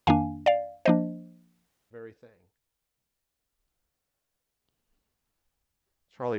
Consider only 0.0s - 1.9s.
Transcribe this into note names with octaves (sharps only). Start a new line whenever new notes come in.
F2 D#3 A#3 D4 F5 G#5
D5 F5
F3 A#3 D4 C5 D#5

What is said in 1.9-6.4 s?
very thing. Charlie